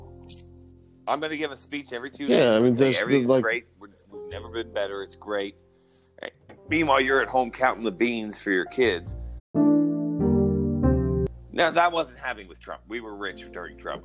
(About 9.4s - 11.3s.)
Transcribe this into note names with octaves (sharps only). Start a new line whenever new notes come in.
E3 A3 D4
E2 D3 G3 A#3
D2 C3 F3 C4 G4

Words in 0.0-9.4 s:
I'm going to give a speech every two Yeah, days. I mean, there's the, like- great. We're, we've never been better. It's great. Right. Meanwhile, you're at home counting the beans for your kids.